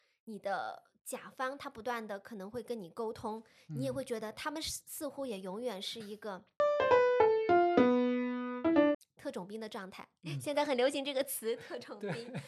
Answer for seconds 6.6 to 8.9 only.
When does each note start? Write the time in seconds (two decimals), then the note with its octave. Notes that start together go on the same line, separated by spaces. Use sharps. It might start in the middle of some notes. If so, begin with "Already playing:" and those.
Already playing: D5
6.80 C5
6.91 B4
7.20 A4
7.49 F4
7.77 B3
8.64 E4
8.76 D4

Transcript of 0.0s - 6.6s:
你的。甲方他不断的可能会跟你沟通，你也嗯会觉得他们似似乎也永远是一个